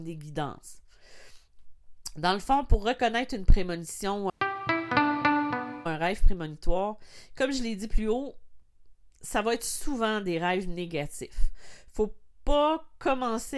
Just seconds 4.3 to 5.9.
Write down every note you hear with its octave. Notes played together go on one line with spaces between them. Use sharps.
G4
E4
B3
D4
D4
B3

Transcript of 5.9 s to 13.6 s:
un rêve prémonitoire, comme je l'ai dit plus haut, ça va être souvent des rêves négatifs. Faut pas commencer